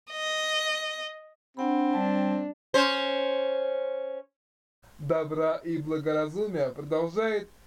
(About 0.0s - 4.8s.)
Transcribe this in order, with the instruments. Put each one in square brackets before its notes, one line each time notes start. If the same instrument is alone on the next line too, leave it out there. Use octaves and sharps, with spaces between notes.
[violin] D#5
[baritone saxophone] C4 [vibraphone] D4 F#5 B5
[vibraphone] G3 A5 [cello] D4
[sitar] C#4 C5